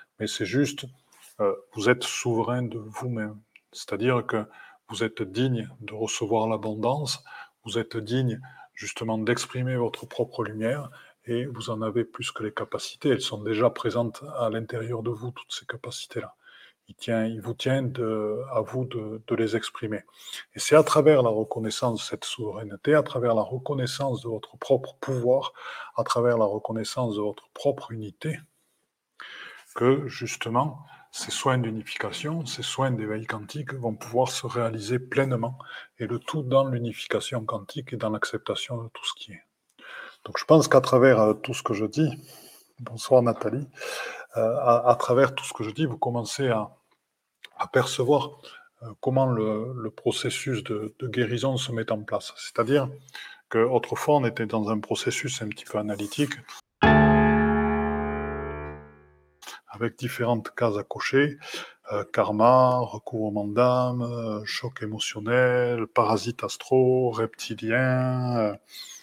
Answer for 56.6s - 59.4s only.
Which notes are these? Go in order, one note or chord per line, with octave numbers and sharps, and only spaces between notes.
D2 G#4 A5